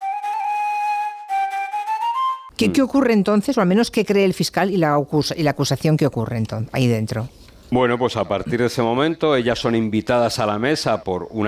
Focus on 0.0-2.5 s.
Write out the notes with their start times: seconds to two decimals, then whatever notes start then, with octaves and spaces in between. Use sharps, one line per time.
0.02 G5
0.12 G#5
0.23 G#5
0.33 A5
0.40 G5
0.44 G#5
1.30 G5
1.51 G5
1.72 G#5
1.87 A5
2.01 A#5
2.15 C6